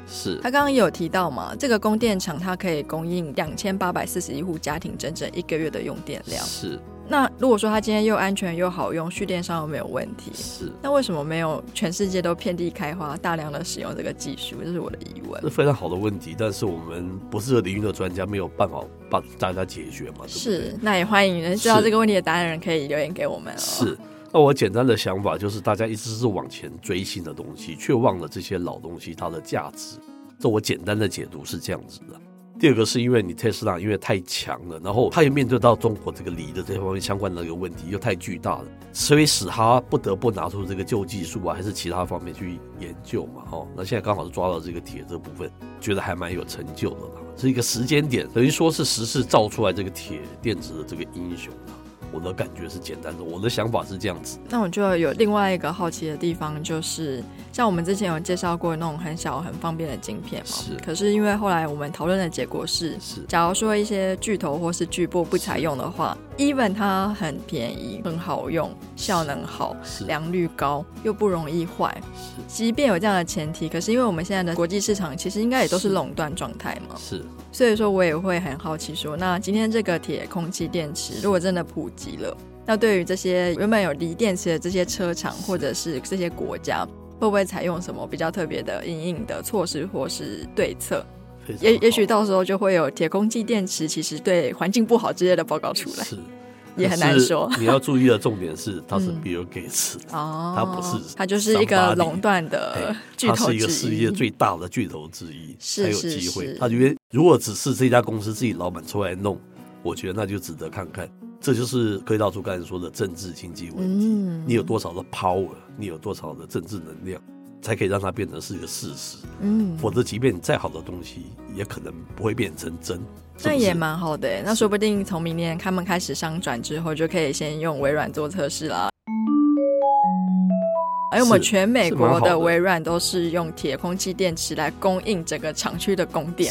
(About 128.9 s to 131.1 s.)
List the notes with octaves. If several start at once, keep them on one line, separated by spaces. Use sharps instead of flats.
A3
D4
C#5
G#5
F#3
F#3
E5
E5
B5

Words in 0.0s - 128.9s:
是。他刚刚也有提到嘛，这个供电厂它可以供应两千八百四十一户家庭。整整一个月的用电量是。那如果说它今天又安全又好用，蓄电上又没有问题，是。那为什么没有全世界都遍地开花，大量的使用这个技术？这是我的疑问。是非常好的问题，但是我们不是领域的专家，没有办法帮大家解决嘛？对对？是。那也欢迎知道这个问题的答案的人可以留言给我们哦。是。那我简单的想法就是，大家一直是往前追新的东西，却忘了这些老东西它的价值。这我简单的解读是这样子的。第二个是因为你特斯拉因为太强了，然后他也面对到中国这个锂的这方面相关的一个问题又太巨大了，所以使他不得不拿出这个旧技术啊，还是其他方面去研究嘛，哦。那现在刚好是抓到这个铁这部分，觉得还蛮有成就的啦，是一个时间点，等于说是时势造出来这个铁电池的这个英雄啊。我的感觉是简单的，我的想法是这样子。那我就有另外一个好奇的地方，就是像我们之前有介绍过那种很小很方便的晶片嘛。是。可是因为后来我们讨论的结果是，是。假如说一些巨头或是巨部不采用的话，even 它很便宜、很好用、效能好、良率高又不容易坏。是。即便有这样的前提，可是因为我们现在的国际市场其实应该也都是垄断状态嘛。是。所以说我也会很好奇说，那今天这个铁空气电池如果真的普及，了，那对于这些原本有锂电池的这些车厂或者是这些国家，会不会采用什么比较特别的因应的措施或是对策？也也许到时候就会有铁公鸡电池其实对环境不好之类的报告出来。是。也很难说。你要注意的重点是，它是比尔盖茨哦，它不是，它就是一个垄断的巨头之一，他是一个世界最大的巨头之一，才有机会。他觉得如果只是这家公司自己老板出来弄，我觉得那就值得看看。这就是科技大叔刚才说的政治经济问题。你有多少的 power，你有多少的政治能量，才可以让它变成是一个事实。嗯，否则即便你再好的东西，也可能不会变成真。那也蛮好的，那说不定从明年他们开始商转之后，就可以先用微软做测试了。